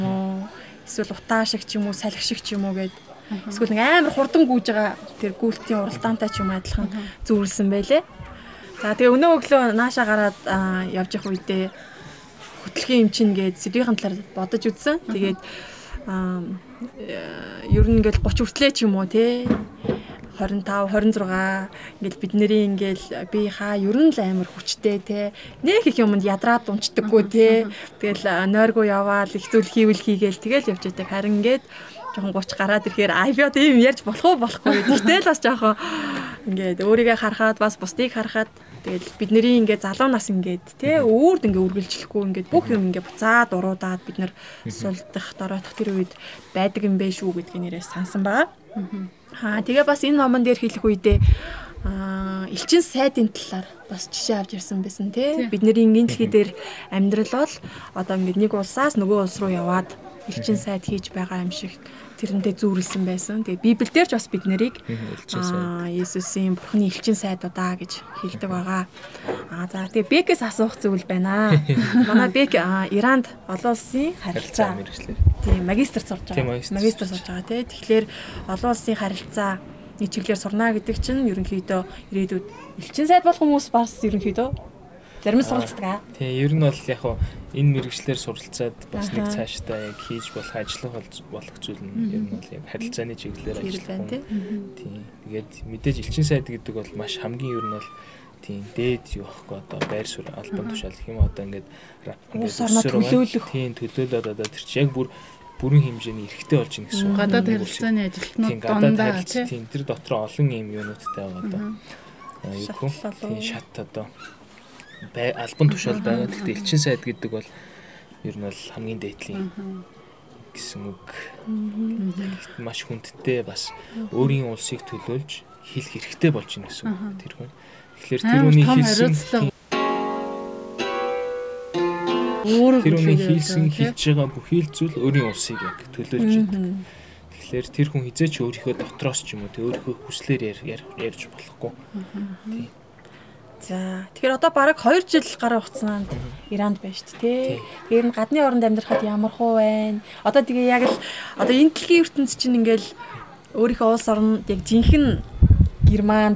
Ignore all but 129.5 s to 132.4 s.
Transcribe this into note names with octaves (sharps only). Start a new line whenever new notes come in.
F#3 G#3 A#3 C#4
G4 B4 C#5 E5
F3 F4
A3 B3 C4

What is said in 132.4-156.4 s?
тэр хүний хэлсэн хэлж байгаа бүхий л зүйл өөрийн улсыг яг төлөөлж байна. Тэгэхээр тэр хүн хизээч өөрийнхөө дотроос ч юм уу тэ өөрийнхөө хүслээр ярьж болохгүй. Тийм За тэгэхээр одоо бараг 2 жил гараа хугацаанд Иранд байна шүү дээ. Тэгэхээр гадны оронд амьдрахад ямар хуу байна? Одоо тэгээ яг л одоо энэ дэлхийн ертөнц чинь ингээл өөрийнхөө улс орн яг жинхэнэ Герман